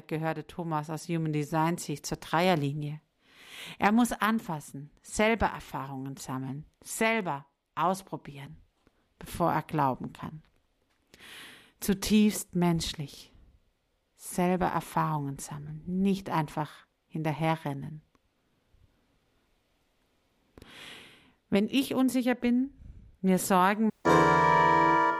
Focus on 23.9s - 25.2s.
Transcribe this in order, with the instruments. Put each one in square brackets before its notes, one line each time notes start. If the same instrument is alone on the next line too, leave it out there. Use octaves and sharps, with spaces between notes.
[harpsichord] E2 D3 C5 [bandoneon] E4 A#4 D5